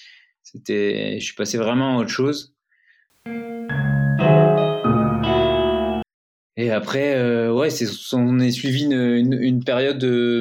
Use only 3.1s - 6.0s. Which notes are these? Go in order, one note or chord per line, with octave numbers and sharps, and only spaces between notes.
A#3
C#2 G#6
D#3 F#3 F#4 G#4 C5 E5
D#5
D2 A#2 D#6
E4 F#4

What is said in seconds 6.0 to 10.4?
Et après, euh, ouais, c'est, on est suivi une, une, période de,